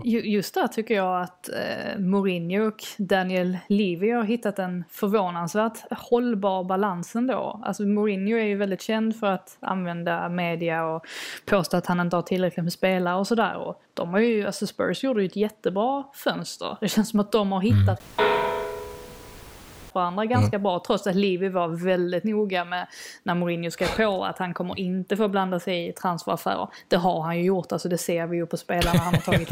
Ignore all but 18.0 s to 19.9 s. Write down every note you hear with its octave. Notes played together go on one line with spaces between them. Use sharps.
G#4 A4 B4 E5 A#5